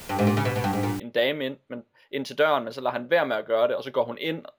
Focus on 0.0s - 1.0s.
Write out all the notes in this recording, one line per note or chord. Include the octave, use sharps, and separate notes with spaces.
G2
G#2
A#2
C#3
B2
B2
G2
G#2
A#2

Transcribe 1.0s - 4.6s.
en dame ind, men, ind til døren, men så lader han være med at gøre det, og så går hun ind,